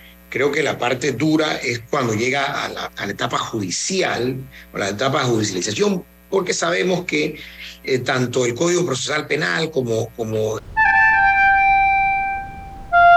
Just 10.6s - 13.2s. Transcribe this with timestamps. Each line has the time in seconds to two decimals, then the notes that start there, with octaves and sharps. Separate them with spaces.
10.77 A5
10.85 G5
10.91 A5
11.13 G5
12.93 F5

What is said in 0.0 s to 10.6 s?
Creo que la parte dura es cuando llega a la, etapa judicial o la etapa de judicialización, porque sabemos que eh, tanto el Código Procesal Penal como,